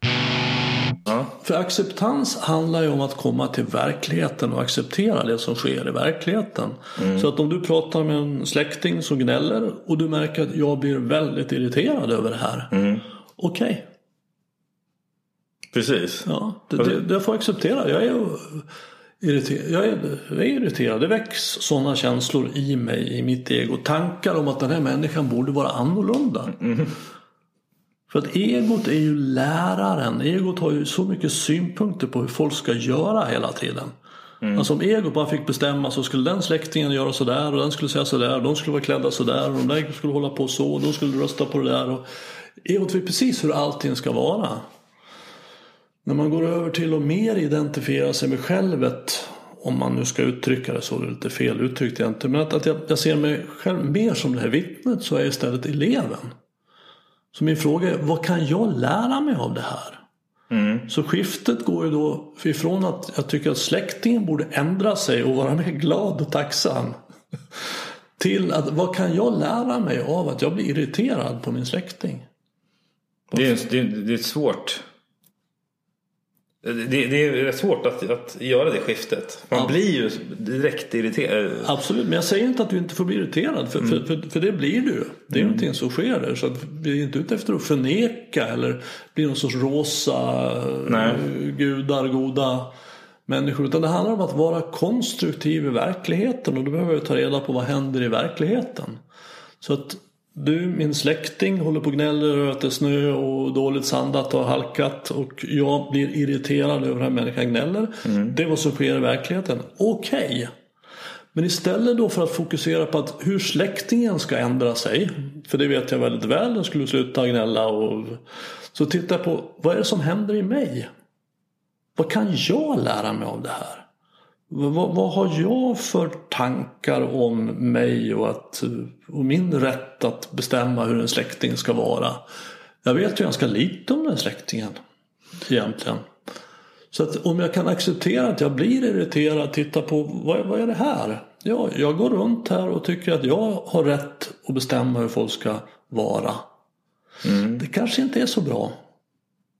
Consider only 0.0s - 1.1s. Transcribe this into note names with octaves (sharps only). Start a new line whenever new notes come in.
D2 B2